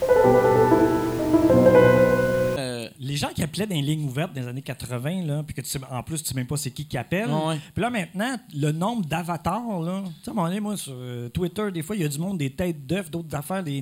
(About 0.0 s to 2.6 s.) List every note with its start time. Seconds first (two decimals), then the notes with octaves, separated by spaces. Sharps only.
0.02 C5
0.09 B4
0.16 A4
0.24 B2 G3 G4
0.34 B4
0.44 A4
0.56 A4
0.71 E4
1.19 D#4
1.33 E4
1.49 B2 F#3 C5
1.66 C5
1.75 B4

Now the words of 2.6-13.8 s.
euh, Les gens qui appelaient dans les lignes ouvertes des années 80, là, puis que tu sais, en plus, tu sais même pas c'est qui qui appelle. Ouais. Puis là, maintenant, le nombre d'avatars, là, tu sais, à un moment donné, moi, sur euh, Twitter, des fois, il y a du monde, des têtes d'œufs, d'autres affaires, des